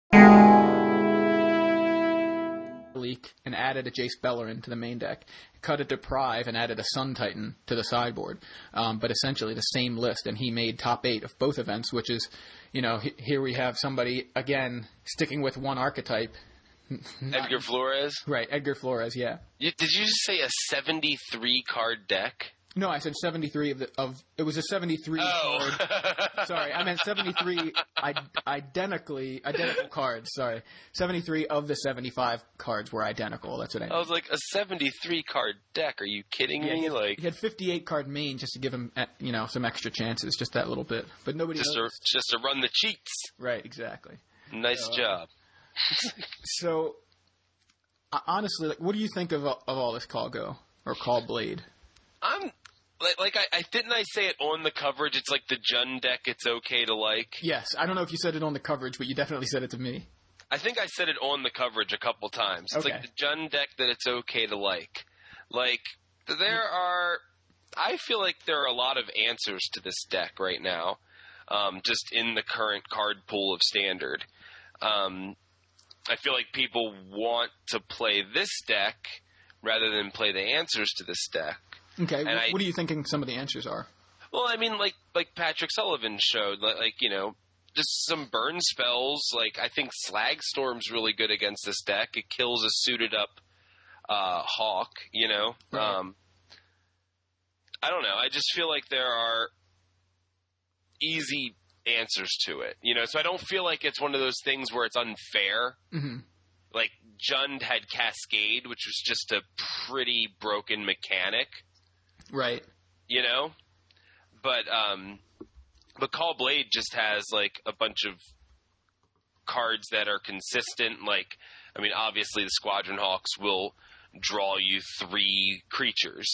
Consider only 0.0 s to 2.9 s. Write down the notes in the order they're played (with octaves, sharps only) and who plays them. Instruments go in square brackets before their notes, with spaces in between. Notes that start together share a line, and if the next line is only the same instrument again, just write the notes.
[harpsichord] G2 B2 D3 [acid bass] G#3 [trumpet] E4